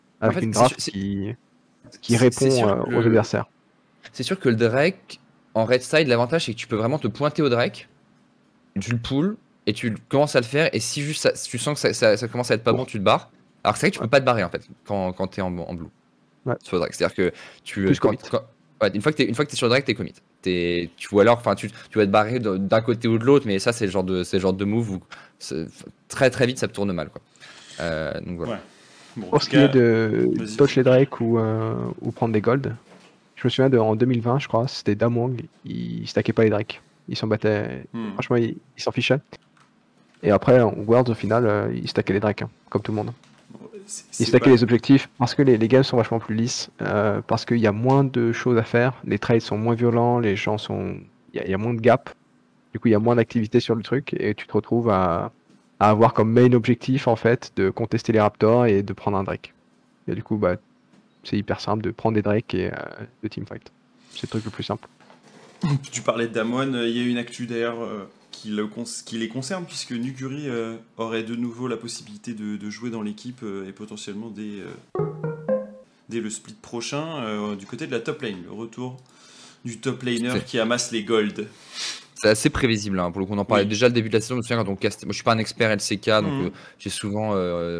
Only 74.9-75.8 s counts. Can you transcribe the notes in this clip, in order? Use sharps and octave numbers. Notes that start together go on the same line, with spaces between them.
F#4
D#3 G#4
D#3 A#4
G#3 C5